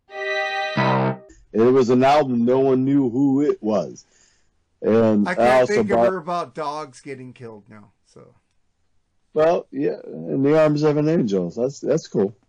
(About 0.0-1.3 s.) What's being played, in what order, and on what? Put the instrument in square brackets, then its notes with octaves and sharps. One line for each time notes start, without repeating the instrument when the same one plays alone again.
[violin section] G4 D#5 B6
[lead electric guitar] C2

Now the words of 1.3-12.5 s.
It was an album, no one knew who it was. And I I, can't also think bought, of her about dogs getting killed now. So well, yeah, In the Arms of an Angel. That's, that's cool.